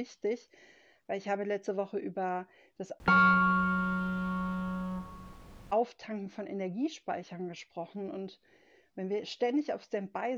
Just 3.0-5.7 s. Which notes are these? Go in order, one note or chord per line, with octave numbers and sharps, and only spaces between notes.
F#3 C#6 F6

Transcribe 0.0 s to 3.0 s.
wichtig, weil ich habe letzte Woche über das